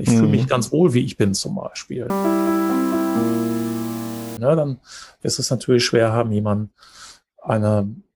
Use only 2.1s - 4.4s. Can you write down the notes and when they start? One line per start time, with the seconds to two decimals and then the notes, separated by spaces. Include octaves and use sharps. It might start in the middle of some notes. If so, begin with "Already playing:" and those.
Already playing: G3
2.24 E4
2.47 E4
2.69 C4
2.92 E4
3.15 A#2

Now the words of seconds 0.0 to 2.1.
Ich mhm. fühle mich ganz wohl, wie ich bin zum Beispiel.